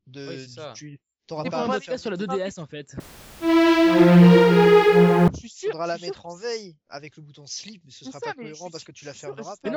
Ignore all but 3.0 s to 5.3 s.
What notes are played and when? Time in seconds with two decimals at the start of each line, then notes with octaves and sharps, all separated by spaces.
3.40 E4
3.84 F3
4.16 A#4
4.45 G#4
4.91 F3